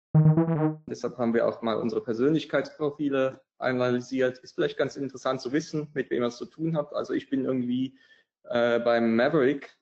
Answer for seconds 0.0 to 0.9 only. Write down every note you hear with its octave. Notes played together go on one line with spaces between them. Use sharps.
D#3
D#3
E3
E3
D3
D#3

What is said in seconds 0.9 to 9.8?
deshalb haben wir auch mal unsere Persönlichkeitsprofile analysiert. Ist vielleicht ganz interessant zu wissen, mit wem ihr es zu tun habt. Also ich bin irgendwie äh, beim Maverick,